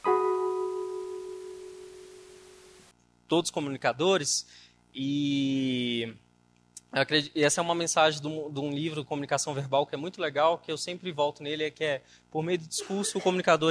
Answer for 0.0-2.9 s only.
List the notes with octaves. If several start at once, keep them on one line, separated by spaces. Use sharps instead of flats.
F#4 G#4 B5 D#6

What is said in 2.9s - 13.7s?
todos comunicadores, e Acredito, essa é uma mensagem de um, de um, livro, Comunicação Verbal, que é muito legal, que eu sempre volto nele, é que é, por meio do discurso, o comunicador